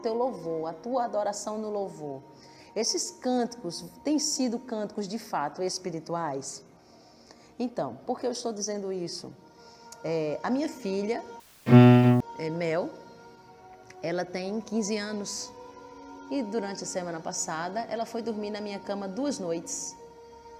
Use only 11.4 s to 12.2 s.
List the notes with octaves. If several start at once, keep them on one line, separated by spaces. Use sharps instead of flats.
B2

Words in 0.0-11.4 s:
teu louvor, a tua adoração no louvor. Esses cânticos têm sido cânticos de fato espirituais? Então, por que eu estou dizendo isso? É, a minha filha,